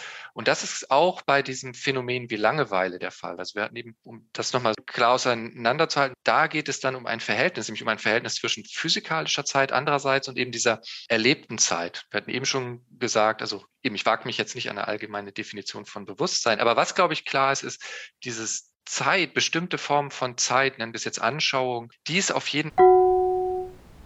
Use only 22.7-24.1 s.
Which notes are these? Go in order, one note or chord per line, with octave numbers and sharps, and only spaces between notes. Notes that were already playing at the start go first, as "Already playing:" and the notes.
F#4 F#5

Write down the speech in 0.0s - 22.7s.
Und das ist auch bei diesem Phänomen wie Langeweile der Fall. Also wir hatten eben, um das nochmal klar auseinanderzuhalten, da geht es dann um ein Verhältnis, nämlich um ein Verhältnis zwischen physikalischer Zeit andererseits und eben dieser erlebten Zeit. Wir hatten eben schon gesagt, also eben, ich wage mich jetzt nicht an eine allgemeine Definition von Bewusstsein, aber was, glaube ich, klar ist, ist dieses Zeit, bestimmte Formen von Zeit, nennen wir es jetzt Anschauung, die ist auf jeden